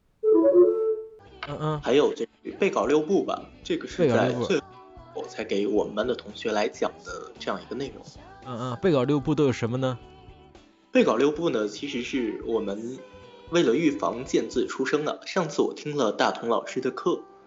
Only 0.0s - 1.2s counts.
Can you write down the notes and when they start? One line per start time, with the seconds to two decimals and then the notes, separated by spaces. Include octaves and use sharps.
0.24 A4
0.33 E4
0.43 C#5
0.53 F4
0.63 A4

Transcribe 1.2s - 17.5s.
嗯嗯还有这个背稿六部吧，这个是在最后才给我们班的同学来讲的这样一个内容。嗯嗯，背稿六部都有什么呢？背稿六部呢，其实是我们为了预防见字出声的。上次我听了大同老师的课，